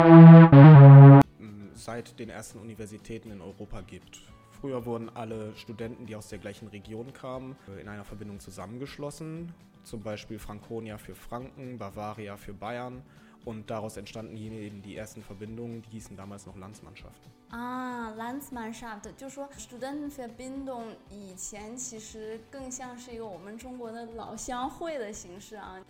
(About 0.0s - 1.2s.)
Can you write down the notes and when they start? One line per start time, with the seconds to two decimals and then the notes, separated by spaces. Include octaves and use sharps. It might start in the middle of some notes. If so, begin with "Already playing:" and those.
Already playing: E3
0.52 C#3
0.64 D#3
0.75 C#3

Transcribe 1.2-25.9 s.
hm, seit den ersten Universitäten in Europa gibt. Früher wurden alle Studenten, die aus der gleichen Region kamen, in einer Verbindung zusammengeschlossen. Zum Beispiel Franconia für Franken, Bavaria für Bayern und daraus entstanden eben die ersten Verbindungen, die hießen damals noch Landsmannschaften. Ah, Landsmannschaft，就说 Studentenverbindung 以前其实更像是一个我们中国的老乡会的形式啊。